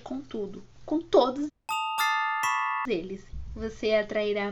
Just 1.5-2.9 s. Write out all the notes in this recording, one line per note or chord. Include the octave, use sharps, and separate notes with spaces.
A5 D#6 F7
A5 D6 D#6 F6 A6 C7
B5 C#6 B6 E7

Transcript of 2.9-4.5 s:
eles. Você atrairá